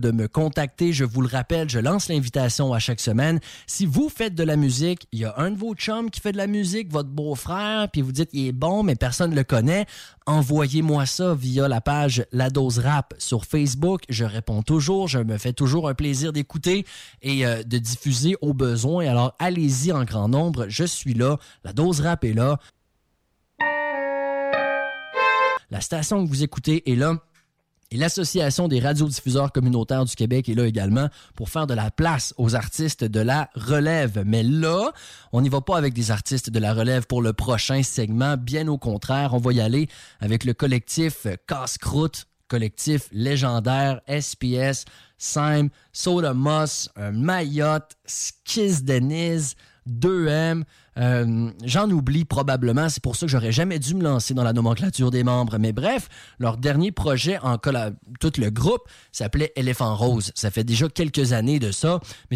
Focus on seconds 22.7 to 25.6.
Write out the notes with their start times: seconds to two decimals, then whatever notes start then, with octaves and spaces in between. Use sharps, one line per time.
23.61 D4 A#5
23.92 C#4
24.53 D#5 G5
25.16 A4 C5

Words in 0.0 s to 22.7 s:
de me contacter. Je vous le rappelle, je lance l'invitation à chaque semaine. Si vous faites de la musique, il y a un de vos chums qui fait de la musique, votre beau-frère, puis vous dites il est bon, mais personne ne le connaît, envoyez-moi ça via la page La Dose Rap sur Facebook. Je réponds toujours. Je me fais toujours un plaisir d'écouter et euh, de diffuser au besoin. Alors, allez-y en grand nombre. Je suis là. La dose rap est là.